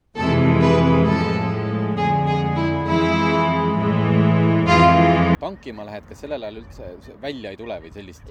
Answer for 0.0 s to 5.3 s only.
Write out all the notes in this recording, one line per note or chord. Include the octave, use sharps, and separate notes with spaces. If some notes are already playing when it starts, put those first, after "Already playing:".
F2 C3 E3 G#3 A4
B4
A2 F3 G#3 A4
F2 D3 G#3 G#4
G#4
E4
F2 E3 G#3 E4
A2 E3 G#3
F2 E3 G#3 F4